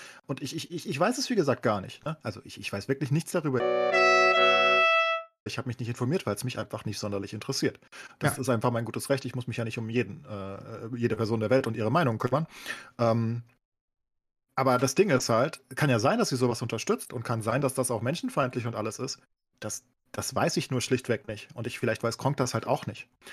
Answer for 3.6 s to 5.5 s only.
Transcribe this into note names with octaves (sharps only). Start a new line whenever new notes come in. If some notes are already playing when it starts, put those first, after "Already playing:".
Already playing: B2 F#3 D5
B2 F#3 E5
B2 F#3 E5